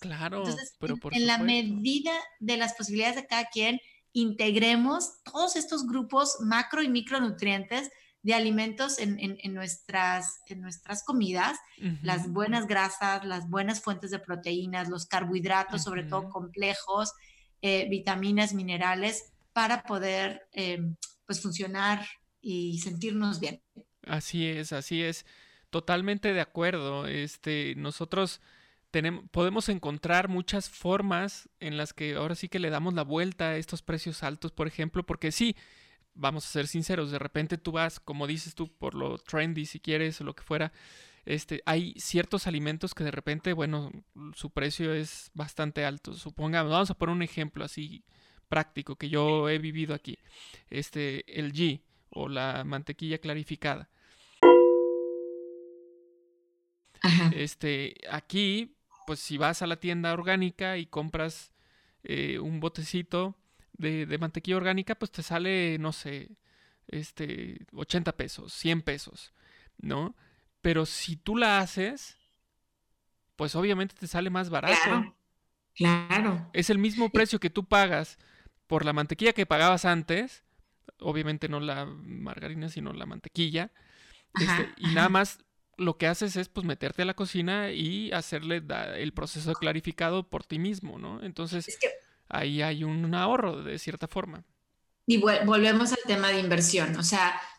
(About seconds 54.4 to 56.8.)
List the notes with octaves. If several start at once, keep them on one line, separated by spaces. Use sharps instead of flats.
F4 B4